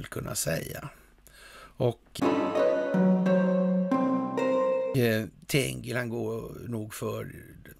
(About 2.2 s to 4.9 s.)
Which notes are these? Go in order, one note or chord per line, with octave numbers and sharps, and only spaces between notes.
G2 C#4 D#4 F4 A4 B5
B4 C#5 D#5
F#3
F#3 C5 C#5
C2 C4
A#4 C5